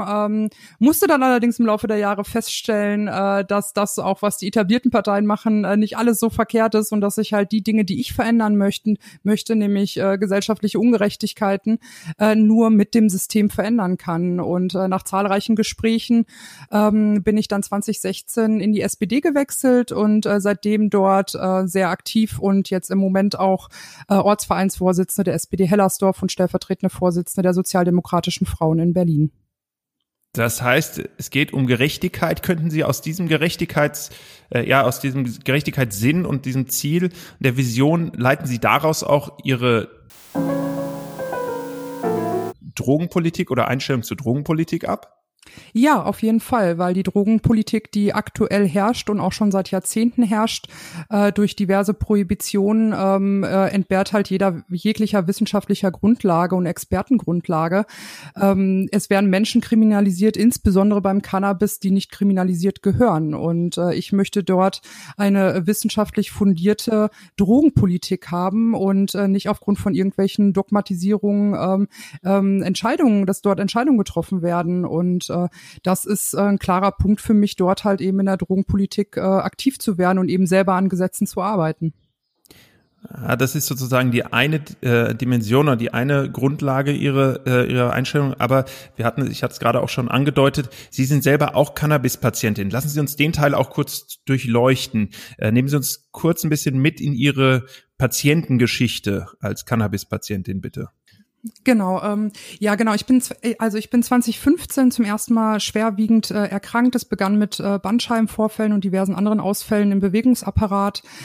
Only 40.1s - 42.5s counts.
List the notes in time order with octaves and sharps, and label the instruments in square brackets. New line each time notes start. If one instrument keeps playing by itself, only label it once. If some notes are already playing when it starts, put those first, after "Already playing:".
[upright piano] C#2 C#3 E3 C5
C#5
C#5
C#5
C5
B4
A#4
A2 F3 A#3 A4
E4
F4
F#4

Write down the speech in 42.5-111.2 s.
Drogenpolitik oder Einstellung zur Drogenpolitik ab? Ja, auf jeden Fall, weil die Drogenpolitik, die aktuell herrscht und auch schon seit Jahrzehnten herrscht, äh, durch diverse Prohibitionen ähm, äh, entbehrt halt jeder jeglicher wissenschaftlicher Grundlage und Expertengrundlage. Ähm, es werden Menschen kriminalisiert, insbesondere beim Cannabis, die nicht kriminalisiert gehören. Und äh, ich möchte dort eine wissenschaftlich fundierte Drogenpolitik haben und äh, nicht aufgrund von irgendwelchen Dogmatisierungen ähm, ähm, Entscheidungen, dass dort Entscheidungen getroffen werden und äh, das ist äh, ein klarer Punkt für mich, dort halt eben in der Drogenpolitik äh, aktiv zu werden und eben selber an Gesetzen zu arbeiten. Ja, das ist sozusagen die eine äh, Dimension oder die eine Grundlage ihrer, äh, ihrer Einstellung. Aber wir hatten, ich hatte es gerade auch schon angedeutet, Sie sind selber auch Cannabis-Patientin. Lassen Sie uns den Teil auch kurz durchleuchten. Äh, nehmen Sie uns kurz ein bisschen mit in Ihre Patientengeschichte als Cannabis-Patientin, bitte. Genau, ähm, ja genau. Ich bin äh, also ich bin 2015 zum ersten Mal schwerwiegend äh, erkrankt. Es begann mit äh, Bandscheibenvorfällen und diversen anderen Ausfällen im Bewegungsapparat.